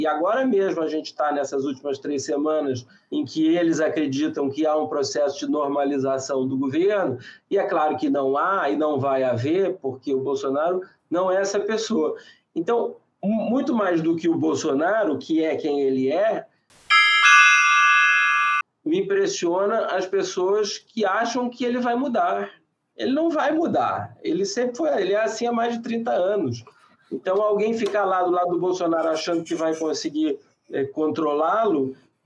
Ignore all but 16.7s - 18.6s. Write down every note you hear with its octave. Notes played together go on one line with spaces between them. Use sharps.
D#6 E6 G#6 C7 D7 G7
D6 F6 F#6 G#6 D#7 E7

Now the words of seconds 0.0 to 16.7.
E agora mesmo a gente está nessas últimas três semanas em que eles acreditam que há um processo de normalização do governo, e é claro que não há e não vai haver, porque o Bolsonaro não é essa pessoa. Então, muito mais do que o Bolsonaro, que é quem ele é,